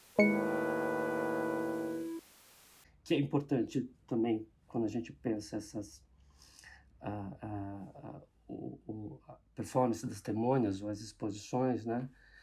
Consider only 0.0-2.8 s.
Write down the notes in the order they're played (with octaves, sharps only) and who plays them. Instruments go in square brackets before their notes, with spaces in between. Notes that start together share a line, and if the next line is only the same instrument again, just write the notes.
[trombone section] D#2 A2 B4 [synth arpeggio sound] G#3 C#7 [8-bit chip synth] E4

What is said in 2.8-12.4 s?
Que é importante também quando a gente pensa essas a, o, o, a performance das testemunhas ou as exposições, né?